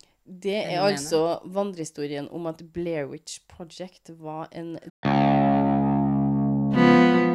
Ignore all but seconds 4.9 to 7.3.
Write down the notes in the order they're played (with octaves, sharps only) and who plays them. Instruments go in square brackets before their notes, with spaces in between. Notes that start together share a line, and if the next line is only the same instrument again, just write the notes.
[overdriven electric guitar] C#2
[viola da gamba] F3 B3